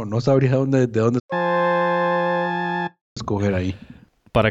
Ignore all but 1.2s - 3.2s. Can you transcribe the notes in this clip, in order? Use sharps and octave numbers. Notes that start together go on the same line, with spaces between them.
F3 C5 G#5 A5